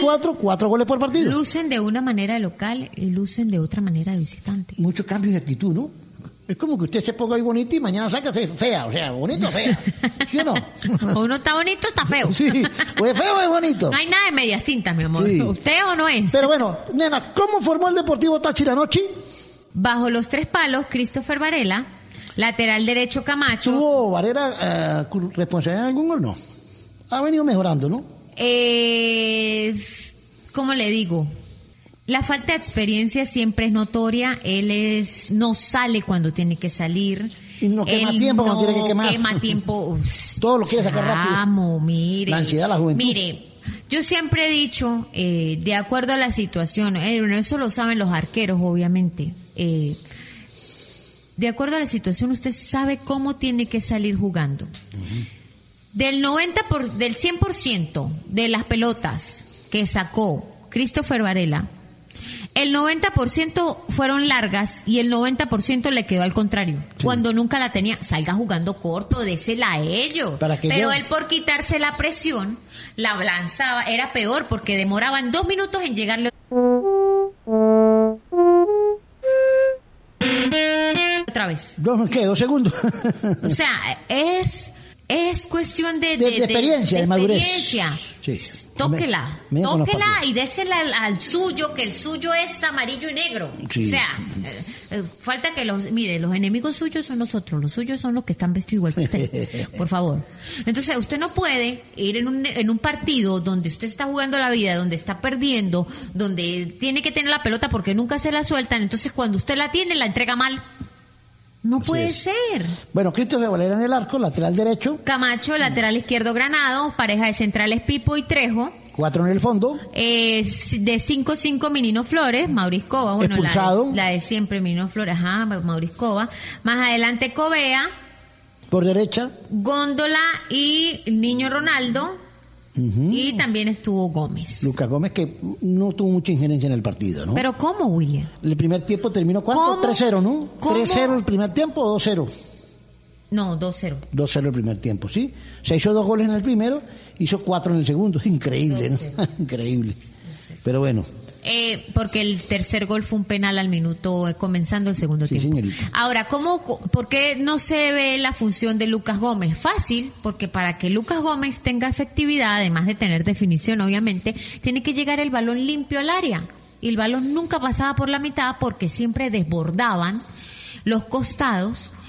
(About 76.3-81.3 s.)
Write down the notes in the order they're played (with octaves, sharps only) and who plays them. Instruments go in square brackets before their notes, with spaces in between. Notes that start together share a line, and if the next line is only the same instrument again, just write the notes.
[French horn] B3
G4
A3
F4
G#4
[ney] C5
[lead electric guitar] B3 C4
D#4
F4